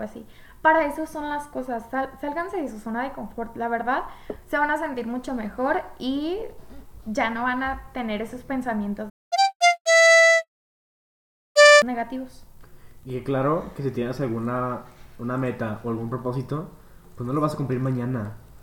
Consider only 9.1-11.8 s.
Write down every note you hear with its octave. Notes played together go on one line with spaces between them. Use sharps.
F5
G5
F5
E5
D5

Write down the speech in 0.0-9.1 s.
así. para eso son las cosas. Sal- sálganse de su zona de confort. La verdad, se van a sentir mucho mejor y ya no van a tener esos pensamientos